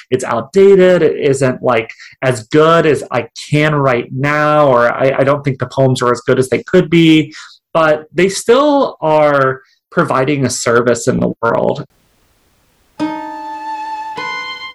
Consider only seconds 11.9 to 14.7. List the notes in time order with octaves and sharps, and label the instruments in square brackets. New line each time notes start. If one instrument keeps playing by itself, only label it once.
[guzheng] D#4 [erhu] A5
[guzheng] B4 [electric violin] C6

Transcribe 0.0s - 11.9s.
It's outdated. It isn't like as good as I can right now, or I, I don't think the poems are as good as they could be. But they still are providing a service in the world.